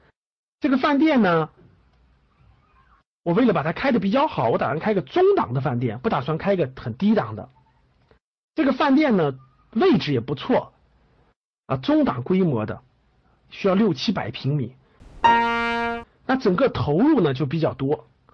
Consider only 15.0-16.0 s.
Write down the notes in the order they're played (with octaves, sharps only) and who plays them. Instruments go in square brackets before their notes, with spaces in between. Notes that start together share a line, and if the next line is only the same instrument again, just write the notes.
[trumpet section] A#3 [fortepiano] A#5